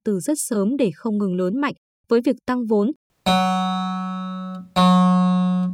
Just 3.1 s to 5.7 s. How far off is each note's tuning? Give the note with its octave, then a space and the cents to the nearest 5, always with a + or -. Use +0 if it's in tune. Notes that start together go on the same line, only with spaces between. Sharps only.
F#3 +5
F#3 -30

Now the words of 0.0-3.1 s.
từ rất sớm để không ngừng lớn mạnh với việc tăng vốn,